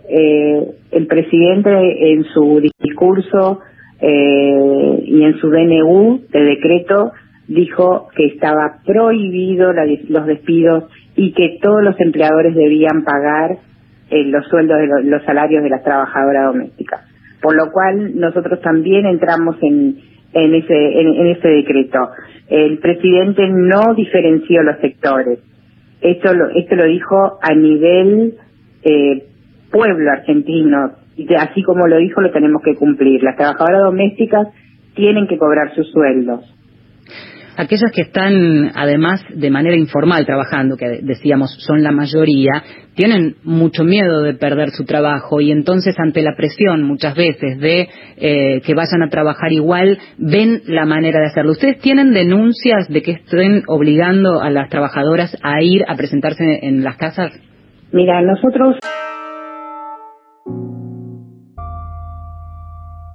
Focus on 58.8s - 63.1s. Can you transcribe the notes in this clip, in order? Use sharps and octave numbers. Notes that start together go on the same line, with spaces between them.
D4 D#4 A4
A#2 F3 B3 C#4 F#4
G1 E2 F5 D6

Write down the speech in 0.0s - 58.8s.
eh, el presidente en su discurso eh, y en su DNU de decreto dijo que estaba prohibido los despidos y que todos los empleadores debían pagar eh, los sueldos de los salarios de las trabajadoras domésticas por lo cual nosotros también entramos en, en ese en, ese decreto. El presidente no diferenció los sectores. Esto lo, esto lo dijo a nivel eh, pueblo argentino. Y así como lo dijo, lo tenemos que cumplir. Las trabajadoras domésticas tienen que cobrar sus sueldos aquellas que están además de manera informal trabajando, que decíamos son la mayoría, tienen mucho miedo de perder su trabajo y entonces ante la presión muchas veces de eh, que vayan a trabajar igual, ven la manera de hacerlo. ¿Ustedes tienen denuncias de que estén obligando a las trabajadoras a ir a presentarse en las casas? Mira, nosotros,